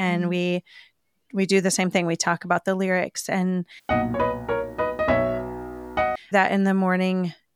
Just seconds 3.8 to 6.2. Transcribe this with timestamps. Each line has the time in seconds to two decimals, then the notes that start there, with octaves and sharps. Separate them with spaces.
3.89 B1 A#2 D#5 F#5
4.14 C#5
4.19 B4 D#5
4.49 A#4 C#5
4.78 B4 D#5
4.99 D#5
5.08 B1 B2 C#5 E5
5.97 D#5 F#5